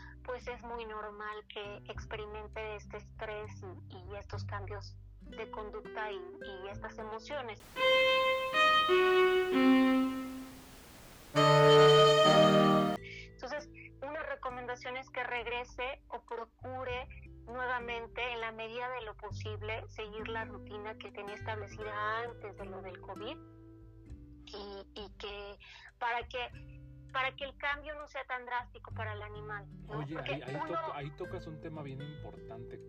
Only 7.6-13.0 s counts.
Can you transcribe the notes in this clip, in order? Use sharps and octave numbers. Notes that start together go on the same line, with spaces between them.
C5
D#5
F#4
C4
D3 D#5
D#3 G3 A#3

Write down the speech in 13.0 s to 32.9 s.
Entonces, una recomendación es que regrese o procure nuevamente, en la medida de lo posible, seguir la rutina que tenía establecida antes de lo del COVID y, que para que para que el cambio no sea tan drástico para el animal. Oye, ahí, tocas un tema bien importante.